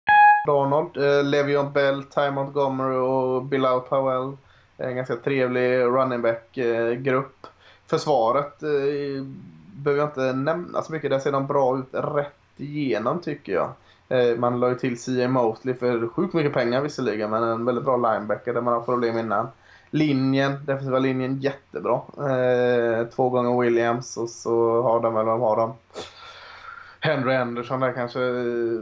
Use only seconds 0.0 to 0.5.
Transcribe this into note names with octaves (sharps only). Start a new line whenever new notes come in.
G#5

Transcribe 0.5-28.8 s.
Darnold. Eh, Levion Bell, Ty Montgomery och Bilal Powell. En ganska trevlig running back-grupp. Eh, Försvaret eh, behöver jag inte nämna så mycket. Där ser de bra ut rätt igenom tycker jag. Eh, man la ju till C.A. Mosley för sjukt mycket pengar visserligen men en väldigt bra linebacker där man har problem innan. Linjen, defensiva linjen jättebra. Eh, två gånger Williams och så har de väl vad de har dem. Henry Anderson där kanske.